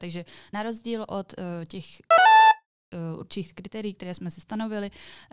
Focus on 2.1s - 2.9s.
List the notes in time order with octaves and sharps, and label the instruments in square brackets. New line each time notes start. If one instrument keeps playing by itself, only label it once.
[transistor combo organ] E5
F#5
A5